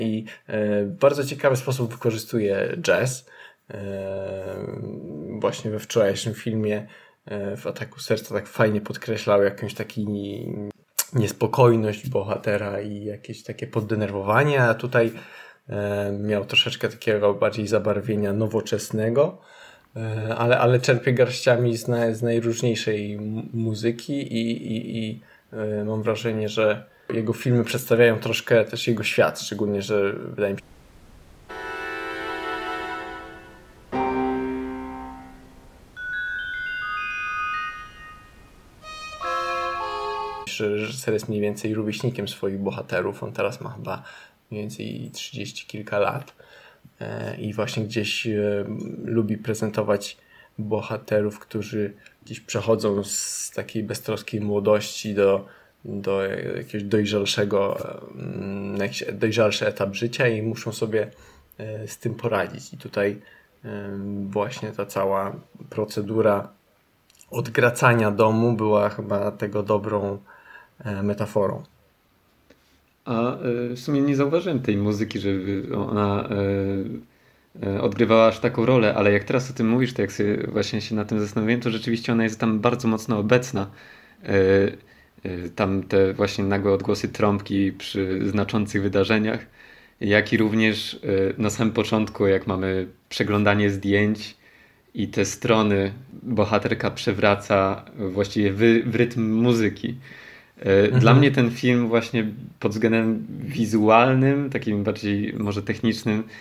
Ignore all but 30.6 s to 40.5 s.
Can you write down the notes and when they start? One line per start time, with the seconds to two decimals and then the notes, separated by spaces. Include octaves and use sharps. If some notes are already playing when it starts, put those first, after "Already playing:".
31.50 G3 C4 E4 F#4 A4
33.92 C2 G3 C4 G4 G5 A#5
35.97 F#6
36.13 G#6
36.28 G6
36.39 G7
36.54 C7
36.66 F7
36.82 D#6
36.97 D#7
37.10 D#7
37.28 D#6
37.40 D#6
37.54 A#6
38.84 D#5
39.21 F4 C5 C#6 E6 G#6
39.77 G#4 A5 C#6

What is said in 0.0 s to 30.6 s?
i w bardzo ciekawy sposób wykorzystuje jazz. Właśnie we wczorajszym filmie w Ataku Serca tak fajnie podkreślał jakąś taki niespokojność bohatera i jakieś takie poddenerwowanie, a tutaj e, miał troszeczkę takiego bardziej zabarwienia nowoczesnego, e, ale, ale czerpie garściami z, na, z najróżniejszej muzyki i, i, i e, mam wrażenie, że jego filmy przedstawiają troszkę też jego świat, szczególnie, że wydaje mi